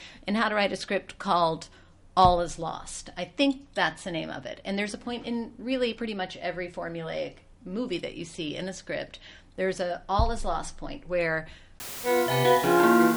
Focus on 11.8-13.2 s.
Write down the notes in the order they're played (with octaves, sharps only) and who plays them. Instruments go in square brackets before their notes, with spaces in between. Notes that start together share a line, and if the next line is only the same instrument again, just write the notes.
[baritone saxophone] B3 [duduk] F4
[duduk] C3 [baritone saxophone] B3 [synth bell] E5 G#5 A#5
[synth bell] F#4 F5 F#5 [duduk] B4
[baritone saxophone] C#3 [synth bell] F3 D4 [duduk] F4
[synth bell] A#3 E4
[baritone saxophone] E3